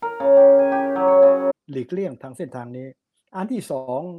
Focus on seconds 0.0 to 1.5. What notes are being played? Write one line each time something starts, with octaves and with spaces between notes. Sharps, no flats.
A#4
C#3
G4
G#5
G4
F#3
C#5
C#3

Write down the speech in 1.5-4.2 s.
หลีกเลี่ยงทางเส้นทางนี้อันที่สอง